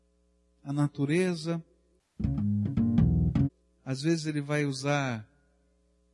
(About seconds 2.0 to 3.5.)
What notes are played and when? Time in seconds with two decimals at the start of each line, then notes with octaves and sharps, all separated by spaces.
2.20 C#2 C#3
2.38 G#2
2.65 C#3
2.77 G1 A#2
2.98 B1 E2
3.35 F#2 C#3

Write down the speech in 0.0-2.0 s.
a natureza,